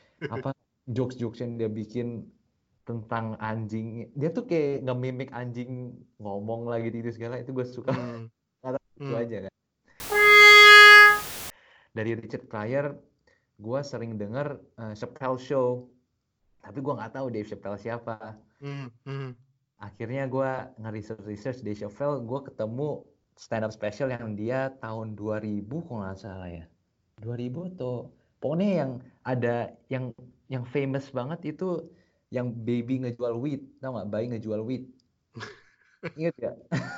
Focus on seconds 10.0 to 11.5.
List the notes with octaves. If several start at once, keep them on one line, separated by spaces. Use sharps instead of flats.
G#4